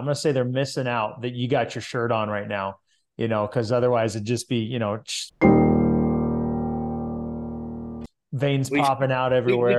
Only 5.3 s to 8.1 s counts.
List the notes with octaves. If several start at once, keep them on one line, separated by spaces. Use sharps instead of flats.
D#1 G3 D#4 C5 C7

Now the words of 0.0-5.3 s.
I'm gonna say they're missing out that you got your shirt on right now, you know, because otherwise it'd just be, you know,